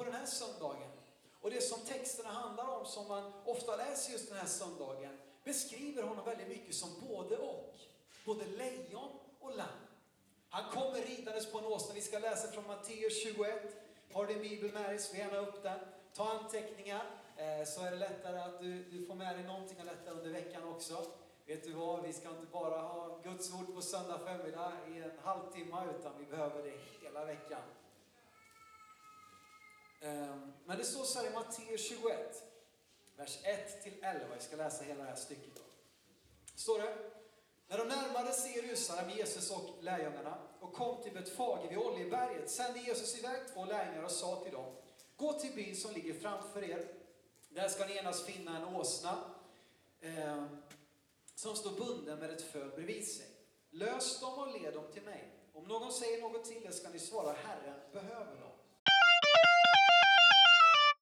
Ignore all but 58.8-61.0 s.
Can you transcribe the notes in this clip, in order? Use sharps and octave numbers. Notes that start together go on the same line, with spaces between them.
G5
F5
D5
E5
F5
F5
G5
F5
G5
F5
G5
F5
E5
D5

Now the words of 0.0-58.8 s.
den här söndagen. Och det som texterna handlar om, som man ofta läser just den här söndagen, beskriver honom väldigt mycket som både och. Både lejon och lamm. Han kommer ridandes på en åsna. Vi ska läsa från Matteus 21. Har du din bibel med dig, så gärna upp den. Ta anteckningar, eh, så är det lättare att du, du får med dig någonting och lättare under veckan också. Vet du vad, vi ska inte bara ha Guds ord på söndag förmiddag i en halvtimme, utan vi behöver det hela veckan. Ehm, men det står så här i Matteus 21, vers 1-11. Jag ska läsa hela det här stycket. Då. Står det, när de närmade sig Jerusalem, Jesus och lärjungarna, och kom till Betfage vid Oljeberget, sände Jesus iväg två lärjungar och sa till dem, gå till byn som ligger framför er. Där ska ni genast finna en åsna eh, som står bunden med ett föl bredvid sig. Lös dem och led dem till mig. Om någon säger något till er ska ni svara, Herren behöver dem.